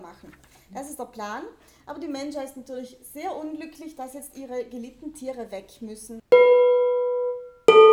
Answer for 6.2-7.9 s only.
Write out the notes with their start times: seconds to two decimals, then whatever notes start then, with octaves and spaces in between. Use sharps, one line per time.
6.32 B4
7.68 A4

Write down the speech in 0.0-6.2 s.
machen. Das ist der Plan. Aber die Menschheit ist natürlich sehr unglücklich, dass jetzt ihre geliebten Tiere weg müssen.